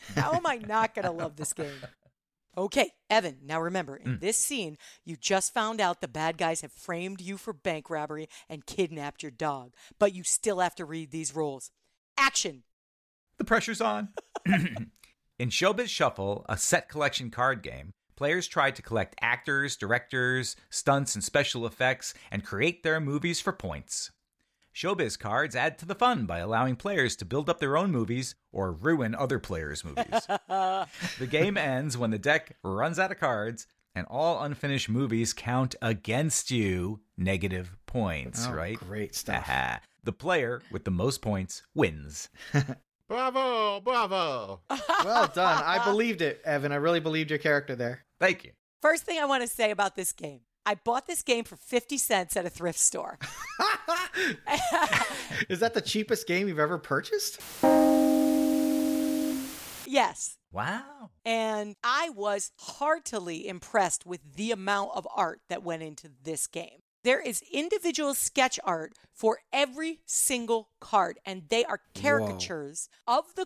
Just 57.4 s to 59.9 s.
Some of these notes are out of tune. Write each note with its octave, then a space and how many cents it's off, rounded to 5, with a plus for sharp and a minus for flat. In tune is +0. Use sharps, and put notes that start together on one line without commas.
C4 +25 D#4 +0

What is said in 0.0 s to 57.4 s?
How am I not going to love this game? Okay, Evan, now remember, in mm. this scene, you just found out the bad guys have framed you for bank robbery and kidnapped your dog, but you still have to read these rules. Action! The pressure's on. In Showbiz Shuffle, a set collection card game, players try to collect actors, directors, stunts, and special effects and create their movies for points. Showbiz cards add to the fun by allowing players to build up their own movies or ruin other players' movies. the game ends when the deck runs out of cards and all unfinished movies count against you negative points, Oh, right? great stuff. The player with the most points wins. bravo, bravo. Well done. I believed it, Evan. I really believed your character there. Thank you. First thing I want to say about this game I bought this game for 50 cents at a thrift store. Is that the cheapest game you've ever purchased?